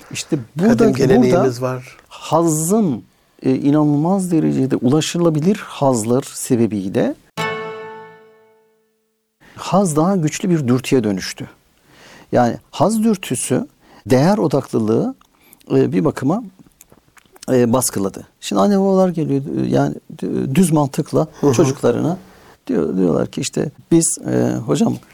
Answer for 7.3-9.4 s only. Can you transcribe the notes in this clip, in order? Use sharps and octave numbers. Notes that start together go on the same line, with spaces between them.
A3 A4 F#5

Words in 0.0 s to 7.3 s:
İşte Kadim burada geleneğimiz burada var. hazın e, inanılmaz derecede ulaşılabilir hazlar sebebiyle